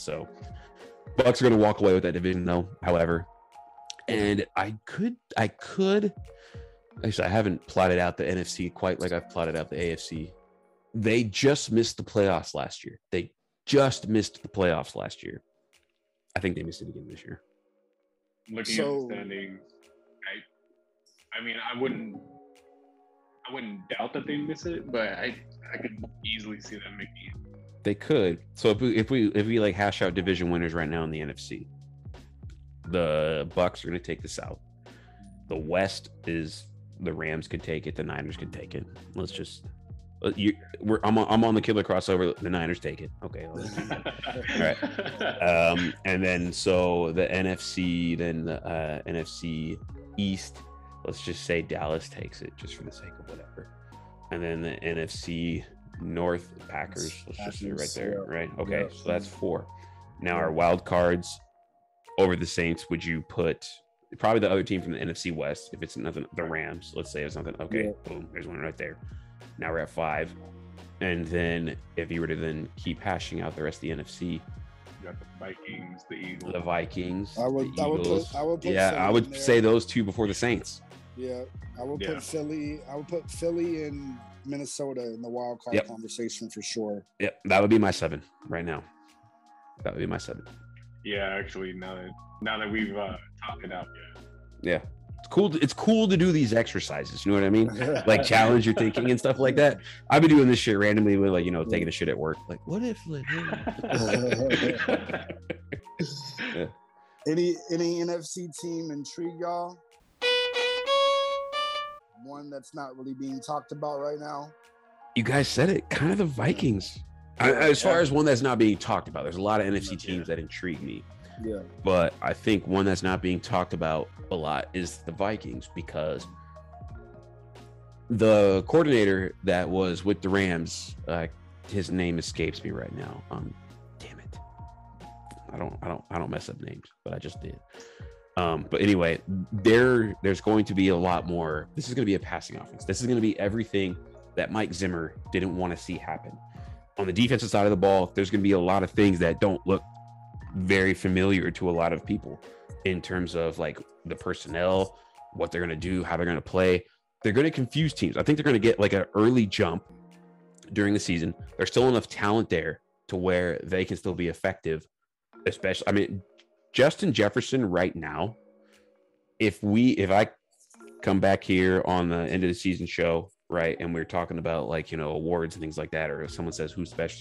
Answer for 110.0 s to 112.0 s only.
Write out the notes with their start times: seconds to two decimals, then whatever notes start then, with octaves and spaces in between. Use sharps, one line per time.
110.21 B4
110.54 B4
110.86 C#5
111.53 D5